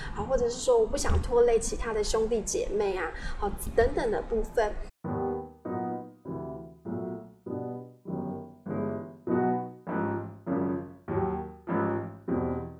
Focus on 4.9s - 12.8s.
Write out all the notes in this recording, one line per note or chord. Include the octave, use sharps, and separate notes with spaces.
D#2 D#3 G3 B3
A#2 F#3 B3 D#4 F#4
D2 C3 E3
B1 A#2 F#3 A3
B2 G3 B3 D4
G1 F#2 D#3 G3
G1 G2 E3 G#3
B2 F#3 B3 D#4 F#4
A1 G#2 F3
G#1 F#2 C#3 F3
D#2 D#3 F#3
A1 G#2 F3
E2 B2 G3 C4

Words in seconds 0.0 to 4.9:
好，或者是说我不想拖累其他的兄弟姐妹啊，好等等的部分，